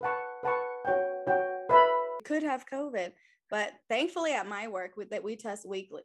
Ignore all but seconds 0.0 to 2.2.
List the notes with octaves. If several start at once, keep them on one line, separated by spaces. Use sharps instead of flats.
B4 F#5 A5 C#6
B4 F#5 A5 C#6
F#4 C#5 G5
F#4 C#5 G5
B4 E5 B5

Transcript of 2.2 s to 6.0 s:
could have COVID. But thankfully at my work with that we test weekly,